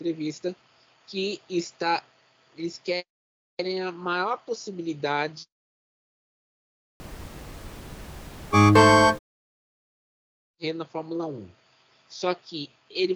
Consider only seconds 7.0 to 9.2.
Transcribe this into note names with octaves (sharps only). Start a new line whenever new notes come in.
G#2 G#4 C#6 D6
A3 A4 C5 C#6 G6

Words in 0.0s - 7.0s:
entrevista que está, eles querem a maior possibilidade